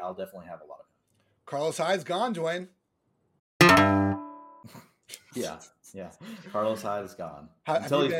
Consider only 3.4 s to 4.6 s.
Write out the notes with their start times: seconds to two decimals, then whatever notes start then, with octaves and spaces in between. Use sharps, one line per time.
3.61 F3
3.69 F#2
3.77 G2